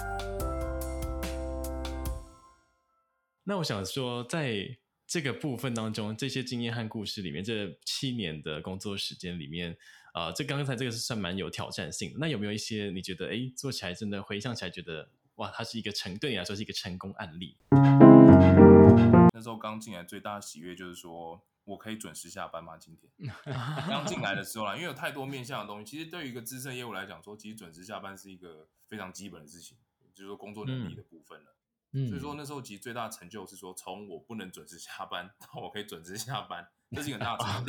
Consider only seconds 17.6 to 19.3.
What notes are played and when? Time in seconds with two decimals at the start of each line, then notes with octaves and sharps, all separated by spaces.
17.72 C#3
18.00 E3 G#3 C4 E4
18.28 F#2
18.57 D#3 G3 A#3
18.85 A#2
19.13 F3